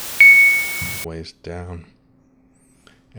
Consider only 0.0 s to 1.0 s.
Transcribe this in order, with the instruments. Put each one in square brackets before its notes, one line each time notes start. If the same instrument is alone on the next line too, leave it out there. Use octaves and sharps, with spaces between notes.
[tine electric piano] C#7